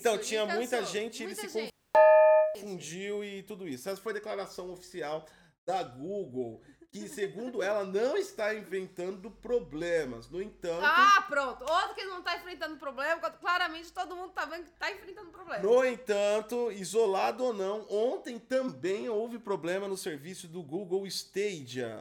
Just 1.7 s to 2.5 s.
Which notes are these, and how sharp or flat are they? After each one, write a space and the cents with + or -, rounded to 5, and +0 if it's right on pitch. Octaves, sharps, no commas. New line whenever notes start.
D#5 +0 A5 +0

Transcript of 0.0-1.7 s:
Então, tinha muita gente, muita ele se gente.